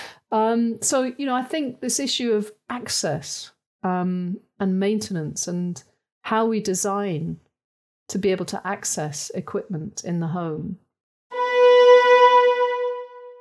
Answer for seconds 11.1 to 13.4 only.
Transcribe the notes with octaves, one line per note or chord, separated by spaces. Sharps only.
B4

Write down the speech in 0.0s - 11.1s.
Um, so you know, I think this issue of access um, and maintenance and how we design to be able to access equipment in the home.